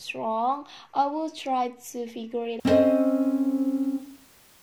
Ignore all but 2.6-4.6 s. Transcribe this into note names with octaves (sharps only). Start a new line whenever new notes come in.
C4 C#4 E4 A4 C5 D#5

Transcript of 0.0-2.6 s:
wrong i will try to figure it